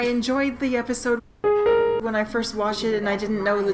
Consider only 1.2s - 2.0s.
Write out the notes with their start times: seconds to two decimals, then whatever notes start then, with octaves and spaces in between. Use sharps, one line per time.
1.44 G#4
1.66 A#4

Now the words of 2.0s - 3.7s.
when I first watched it and I didn't know the